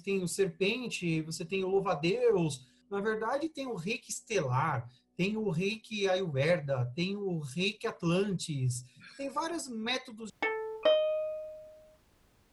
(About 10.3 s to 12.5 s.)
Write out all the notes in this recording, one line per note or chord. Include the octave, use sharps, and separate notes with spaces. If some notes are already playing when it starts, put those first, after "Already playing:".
A4
D#5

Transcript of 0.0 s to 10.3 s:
tem o Serpente, você tem o Louva-a-Deus, na verdade, tem o reiki estelar, tem o reiki Ayurveda, tem o reiki Atlantis, tem vários métodos